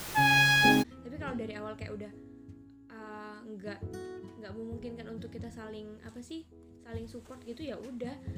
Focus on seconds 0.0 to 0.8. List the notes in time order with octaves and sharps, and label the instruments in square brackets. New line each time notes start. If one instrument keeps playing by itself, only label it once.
[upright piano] C#3 [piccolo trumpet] G#5
[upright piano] G#3 C4 D#4 G#4